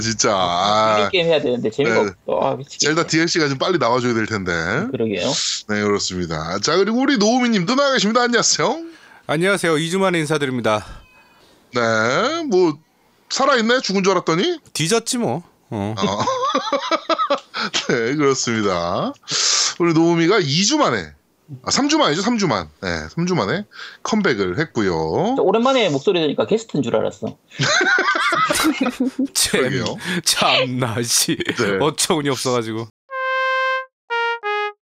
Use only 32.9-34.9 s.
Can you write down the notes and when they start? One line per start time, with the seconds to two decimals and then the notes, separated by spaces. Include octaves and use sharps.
33.11 C5
34.11 A#4
34.44 G#4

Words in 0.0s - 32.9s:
진짜. 아, 게임 해야 되는데 재미가 네. 없어 아 미치겠다 젤다 DLC가 좀 빨리 나와줘야 될 텐데. 그러게요 네, 그렇습니다. 자, 그리고 우리 노우미님도 나와 계십니다. 안녕하세요. 안녕하세요. 2주 만에 인사드립니다. 네, 뭐, 살아있네? 죽은 줄 알았더니? 뒤졌지 뭐. 어. 어. 네, 그렇습니다. 우리 노우미가 2주 만에, 아, 3주 만이죠, 3주 만. 네, 3주 만에 컴백을 했고요. 저 오랜만에 목소리 들으니까 게스트인 줄 알았어 참. 참나 씨. 네. 어처구니 없어가지고.